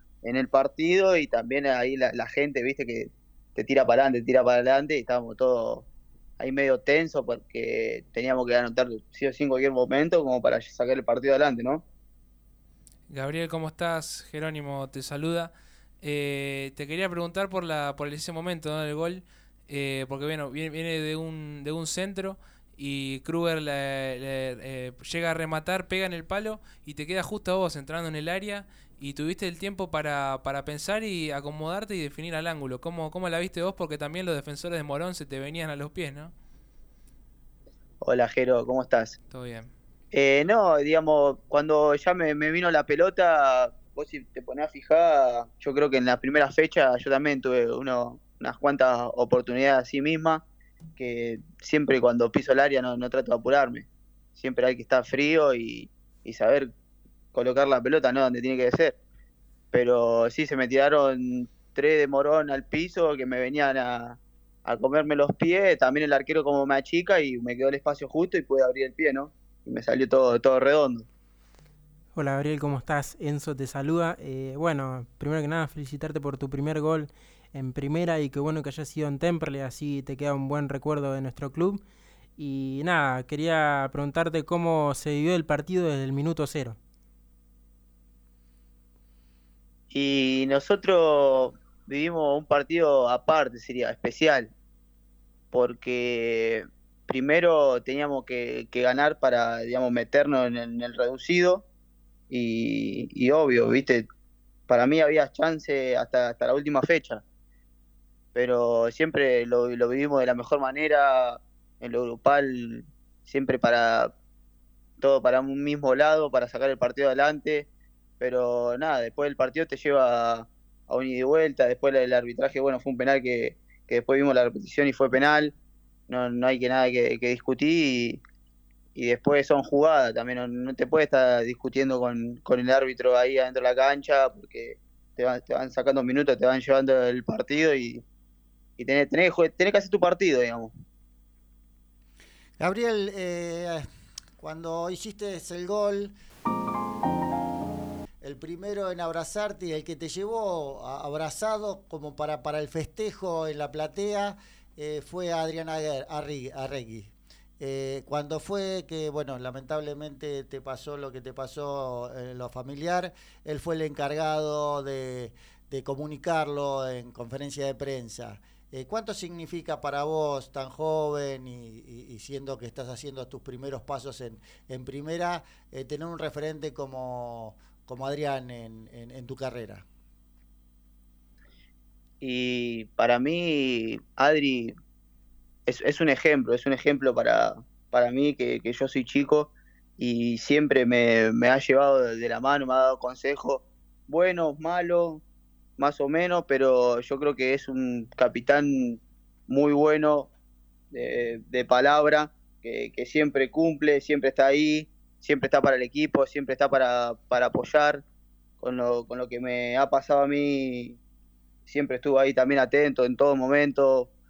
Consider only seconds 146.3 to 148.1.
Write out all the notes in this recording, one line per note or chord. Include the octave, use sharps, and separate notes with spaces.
A#2 F3 G#3 C4 A#5 D6
D6
G#5 C6
F2 D3 F3 C4 D#4 G5 A#5
A#5
F5 G#5
F2 D3 G#3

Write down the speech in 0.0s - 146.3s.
en el partido y también ahí la, gente, viste, que te tira para adelante, tira para adelante y estábamos todos ahí medio tenso porque teníamos que anotar sí o sí en cualquier momento como para sacar el partido adelante, ¿no? Gabriel, ¿cómo estás? Jerónimo te saluda. Eh, te quería preguntar por la por ese momento ¿no? del gol, eh, porque bueno, viene, viene de un, de un centro y Kruger eh, llega a rematar, pega en el palo y te queda justo a vos entrando en el área y tuviste el tiempo para, para pensar y acomodarte y definir al ángulo. ¿Cómo, ¿Cómo la viste vos? Porque también los defensores de Morón se te venían a los pies, ¿no? Hola Jero, ¿cómo estás? Todo bien. Eh, no, digamos, cuando ya me, vino la pelota, vos si te ponés a fijar, yo creo que en la primera fecha yo también tuve uno, unas cuantas oportunidades así misma que siempre cuando piso el área no, no trato de apurarme. Siempre hay que estar frío y, saber colocar la pelota no donde tiene que ser. Pero sí se me tiraron tres de morón al piso que me venían a, a comerme los pies, también el arquero como me achica y me quedó el espacio justo y pude abrir el pie, ¿no? Y me salió todo, todo redondo. Hola Gabriel, ¿cómo estás? Enzo te saluda. Eh, bueno, primero que nada felicitarte por tu primer gol en primera y qué bueno que hayas sido en Temperley, así te queda un buen recuerdo de nuestro club. Y nada, quería preguntarte cómo se vivió el partido desde el minuto cero. Y nosotros vivimos un partido aparte, sería especial, porque primero teníamos que, ganar para, digamos, meternos en el, reducido. Y, obvio, viste, para mí había chance hasta, hasta la última fecha, pero siempre lo, lo vivimos de la mejor manera, en lo grupal, siempre para todo para un mismo lado, para sacar el partido adelante, pero nada, después del partido te lleva a un ida y vuelta. Después el arbitraje, bueno, fue un penal que, después vimos la repetición y fue penal. No, no hay que nada que, discutir. Y, después son jugadas también. No, te puedes estar discutiendo con, el árbitro ahí adentro de la cancha porque te van, te van sacando minutos, te van llevando el partido y, y tenés, tenés, tenés que hacer tu partido, digamos. Gabriel, eh, cuando hiciste el gol,